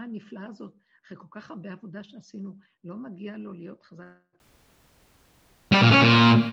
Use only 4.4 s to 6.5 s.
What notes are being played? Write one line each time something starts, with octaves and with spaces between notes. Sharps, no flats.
G3
A#2
C#4
A#2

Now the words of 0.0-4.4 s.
הנפלאה הזאת, אחרי כל כך הרבה עבודה שעשינו, לא מגיע לו להיות חזק